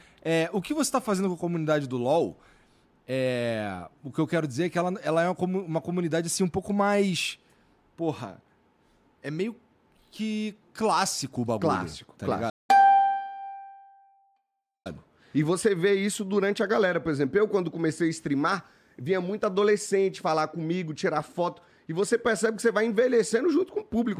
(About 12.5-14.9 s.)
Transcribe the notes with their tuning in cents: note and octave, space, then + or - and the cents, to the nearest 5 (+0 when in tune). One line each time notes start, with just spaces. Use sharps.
G5 +10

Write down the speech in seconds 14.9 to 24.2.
ligado? E você vê isso durante a galera. Por exemplo, eu, quando comecei a streamar, vinha muito adolescente falar comigo, tirar foto. E você percebe que você vai envelhecendo junto com o público.